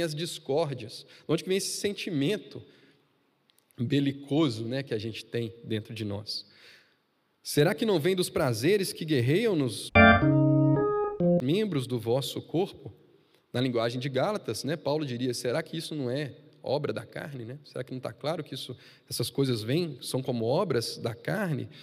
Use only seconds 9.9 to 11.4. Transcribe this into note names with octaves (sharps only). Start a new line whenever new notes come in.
F#2 A3 D5 F5 G5 D6
C#3 D#4
G#4
F3